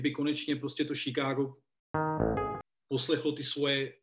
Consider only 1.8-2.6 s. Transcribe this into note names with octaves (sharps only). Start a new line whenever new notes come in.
D#3
A1
G#4